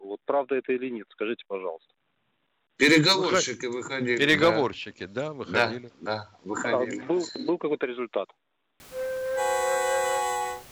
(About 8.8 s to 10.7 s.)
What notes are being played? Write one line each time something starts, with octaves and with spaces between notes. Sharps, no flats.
C5
F#4 B4 G#5